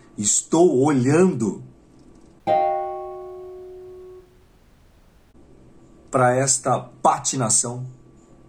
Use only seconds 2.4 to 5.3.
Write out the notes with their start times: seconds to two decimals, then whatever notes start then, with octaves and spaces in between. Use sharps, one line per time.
2.47 F#4 D#5 F5 G5